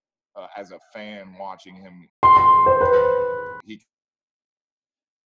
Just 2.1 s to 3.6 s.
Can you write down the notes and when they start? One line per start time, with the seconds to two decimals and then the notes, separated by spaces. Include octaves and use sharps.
2.23 C6
2.37 C6
2.66 C5
2.81 B4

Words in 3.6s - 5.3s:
He